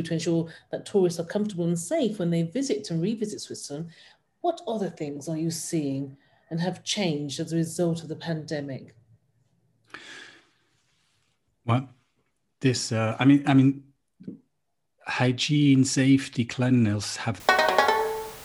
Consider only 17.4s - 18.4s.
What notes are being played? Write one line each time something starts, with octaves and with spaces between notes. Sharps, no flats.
F#4
D#4
F#3
C#4
A4